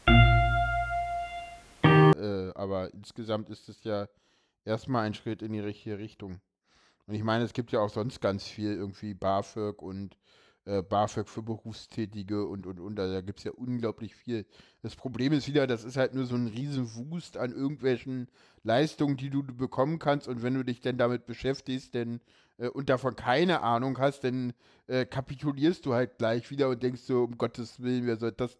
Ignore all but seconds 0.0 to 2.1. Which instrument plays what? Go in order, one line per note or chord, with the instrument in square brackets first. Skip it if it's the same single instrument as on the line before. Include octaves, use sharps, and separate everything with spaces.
[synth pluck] A1 A#2 [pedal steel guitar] F5
[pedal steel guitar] D#3 G4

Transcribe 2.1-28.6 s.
Äh, aber insgesamt ist es ja erstmal ein Schritt in die richtige Richtung. Und ich meine, es gibt ja auch sonst ganz viel irgendwie BAföG und äh, BAföG für Berufstätige und, und, und. Also da gibt es ja unglaublich viel. Das Problem ist wieder, das ist halt nur so ein Riesenwust an irgendwelchen Leistungen, die du bekommen kannst. Und wenn du dich denn damit beschäftigst denn, äh, und davon keine Ahnung hast, dann äh, kapitulierst du halt gleich wieder und denkst so, um Gottes Willen, wer soll das